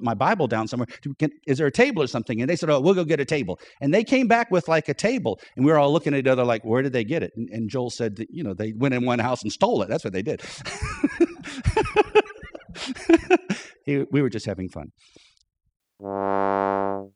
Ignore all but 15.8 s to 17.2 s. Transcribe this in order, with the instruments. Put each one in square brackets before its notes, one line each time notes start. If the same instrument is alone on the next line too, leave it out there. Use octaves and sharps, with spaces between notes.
[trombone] G2